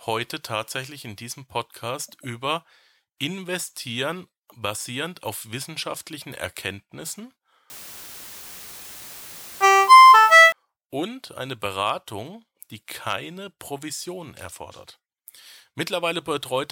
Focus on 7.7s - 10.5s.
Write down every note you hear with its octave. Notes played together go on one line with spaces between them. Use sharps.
G4
C6
A4
E5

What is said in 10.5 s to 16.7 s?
und eine Beratung, die keine Provision erfordert. Mittlerweile betreut